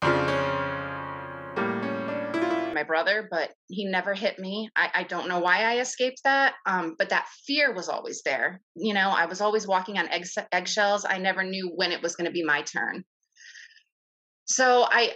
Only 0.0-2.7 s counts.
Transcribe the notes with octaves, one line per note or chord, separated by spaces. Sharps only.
F2 C#3 F3 D4
C#4
A2 G3 A#3
C#4
D4
E4
F4
E4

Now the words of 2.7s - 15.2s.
my brother, but he never hit me. I, I don't know why I escaped that, um, but that fear was always there. You know, I was always walking on egg, eggshells. I never knew when it was going to be my turn. So I,